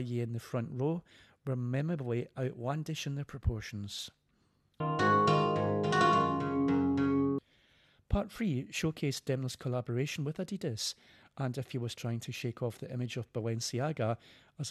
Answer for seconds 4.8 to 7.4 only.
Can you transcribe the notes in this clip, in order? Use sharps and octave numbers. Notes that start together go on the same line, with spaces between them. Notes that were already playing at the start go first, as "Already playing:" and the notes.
Already playing: D#3 D#4 F4
G#2 F#4
D#3 F4
G#2
D#3 F4
F#4
F4
F#2 F4
C#3
F#2
C#3